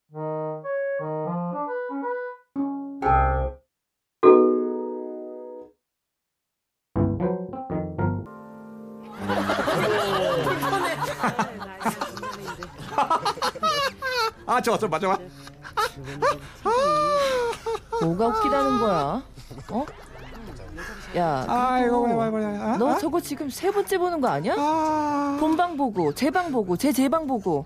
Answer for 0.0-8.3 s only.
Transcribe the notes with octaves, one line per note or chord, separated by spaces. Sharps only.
D#3
C#5
D#3
F3
D4
B4
C#4
B4
C#4
C2 C3 G#4 G5 A5
B3 D#4 F#4 G#4 A4
G1 C#2 E3
F3 F#3 B4 C5
C4
F2 D#3
G1 F3 A#4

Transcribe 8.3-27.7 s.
아 좋았어 맞아 맞아 뭐가 웃기다는 거야? 어? 야, 아이고 그래 그래 그래 너 저거 지금 세 번째 보는 거 아니야? 아, 본방 보고, 제 방 보고, 제 제 방 보고.